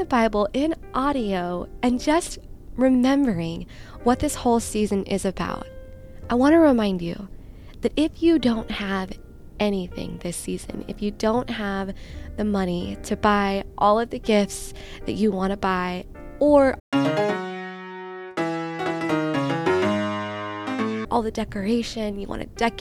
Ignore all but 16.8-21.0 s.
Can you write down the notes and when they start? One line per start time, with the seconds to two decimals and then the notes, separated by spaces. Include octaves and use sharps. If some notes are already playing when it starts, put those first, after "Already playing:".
16.93 C#3 C#4
17.05 D#3 D#4
17.17 G#3 G#4
17.29 F#3 F#4
18.37 E3 E4
18.79 F#4
18.86 E3 E4
19.01 E4
19.09 D#3 D#4
19.34 C#3 C#4
19.50 E3
19.66 F#2 F#3
19.82 G#2 G#3
20.67 C4
20.79 A2 A3